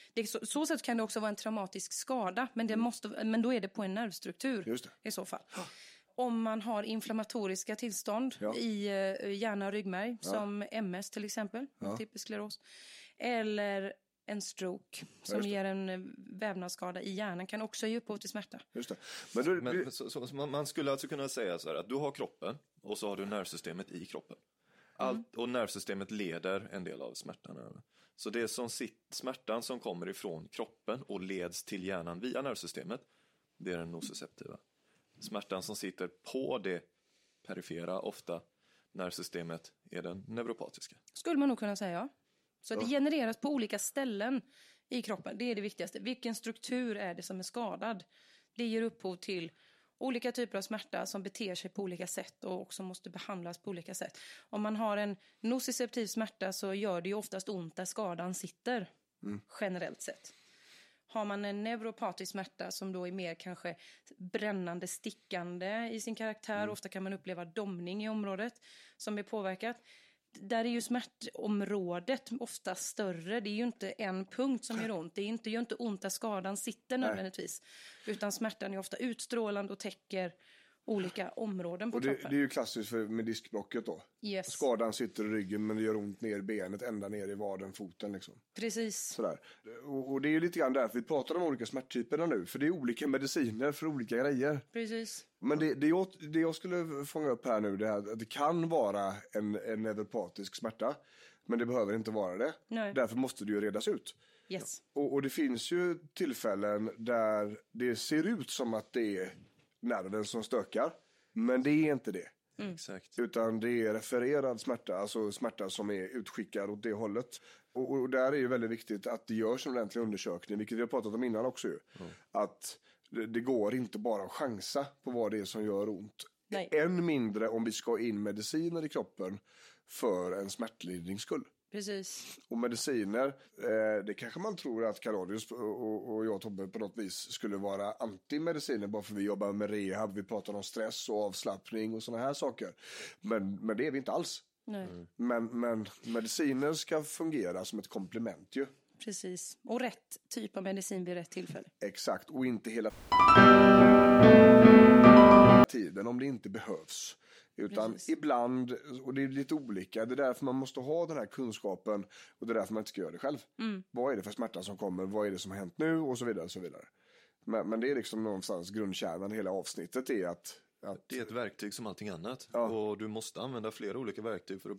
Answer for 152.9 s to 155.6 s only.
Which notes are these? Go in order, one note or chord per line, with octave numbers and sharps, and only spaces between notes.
B5
D6
E6
B2 G3 G6
B2 G3
B2 A3
B2 A3
B2 G3 D6
B5
D6
B2 G3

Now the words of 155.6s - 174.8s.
tiden om det inte behövs. Utan Precis. ibland, och det är lite olika, det är därför man måste ha den här kunskapen och det är därför man inte ska göra det själv. Vad är det för smärta som kommer, vad är det som har hänt nu och så vidare. Och så vidare. Men, men det är liksom någonstans grundkärnan i hela avsnittet är att, att Det är ett verktyg som allting annat. Ja. Och du måste använda flera olika verktyg för att